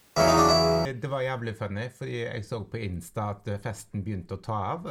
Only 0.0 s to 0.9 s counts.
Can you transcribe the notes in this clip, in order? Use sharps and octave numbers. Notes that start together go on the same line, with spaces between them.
E2 C#3 F#3 E4
D#4
D4
E4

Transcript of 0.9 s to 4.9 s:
det var jævlig funny, fordi jeg så på Insta at festen begynte å ta av